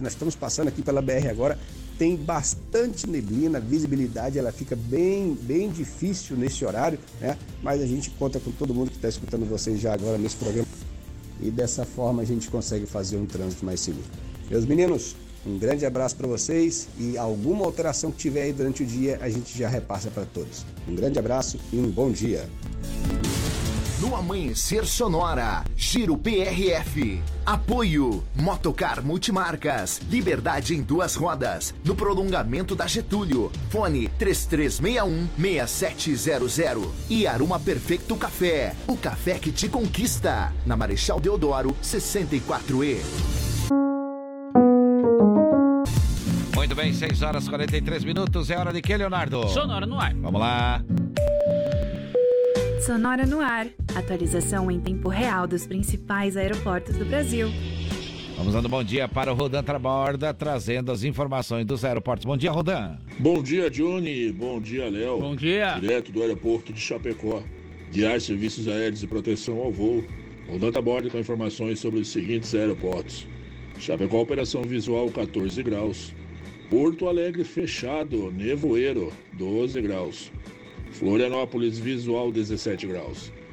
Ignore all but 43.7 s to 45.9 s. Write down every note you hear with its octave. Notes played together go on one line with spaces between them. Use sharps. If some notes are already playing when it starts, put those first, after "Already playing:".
Already playing: C#4
B3
A#3
G#3
D#4
C#4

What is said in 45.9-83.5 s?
Muito bem, 6 horas e 43 minutos. É hora de que, Leonardo? Sonora no ar. Vamos lá. Sonora no ar. Atualização em tempo real dos principais aeroportos do Brasil. Vamos dando bom dia para o Rodan Traborda, trazendo as informações dos aeroportos. Bom dia, Rodan. Bom dia, Johnny. Bom dia, Léo. Bom dia. Direto do aeroporto de Chapecó. Guiar serviços aéreos e proteção ao voo. Rodan Traborda com informações sobre os seguintes aeroportos. Chapecó, operação visual 14 graus. Porto Alegre fechado, nevoeiro 12 graus. Florianópolis visual 17 graus.